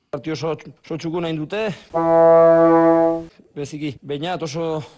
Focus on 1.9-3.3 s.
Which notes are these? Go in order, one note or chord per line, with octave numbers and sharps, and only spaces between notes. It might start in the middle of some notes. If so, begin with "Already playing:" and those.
E3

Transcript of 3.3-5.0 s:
beziki, bainat oso